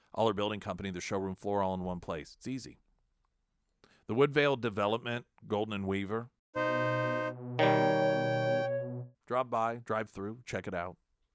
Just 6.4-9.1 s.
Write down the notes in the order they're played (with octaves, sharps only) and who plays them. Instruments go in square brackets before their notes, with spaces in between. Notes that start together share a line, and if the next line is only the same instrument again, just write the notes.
[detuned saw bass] B2 [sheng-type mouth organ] D#4 C5
[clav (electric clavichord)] D#3 G3 [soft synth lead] C#5 [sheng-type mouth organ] G5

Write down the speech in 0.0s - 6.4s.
Oller Building Company, the showroom floor all in one place. It's easy. The Woodvale Development, Golden and Weaver.